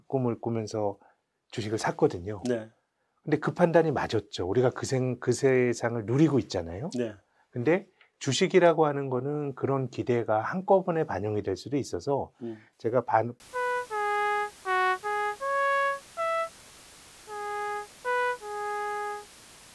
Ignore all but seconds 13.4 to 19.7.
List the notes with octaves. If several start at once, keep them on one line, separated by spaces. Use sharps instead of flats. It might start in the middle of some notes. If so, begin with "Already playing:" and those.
B4
G#4
F#4
G#4
C#5
E5
G#4
B4
G#4